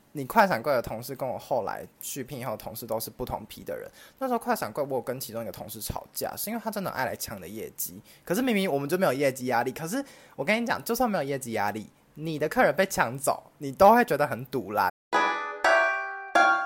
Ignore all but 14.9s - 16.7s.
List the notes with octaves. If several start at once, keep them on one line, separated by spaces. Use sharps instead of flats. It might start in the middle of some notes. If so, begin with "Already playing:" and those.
D4 G#4 B4
G4 C#5 E5 F#5
C#5 F5 G5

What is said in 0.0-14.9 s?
你快闪柜的同事跟我后来续聘以后同事都是不同批的人。那时候快闪柜我跟其中一个同事吵架，是因为他真的爱来抢的业绩。可是明明我们就没有业绩压力。可是我跟你讲，就算没有业绩压力，你的客人被抢走，你都会觉得很堵啦。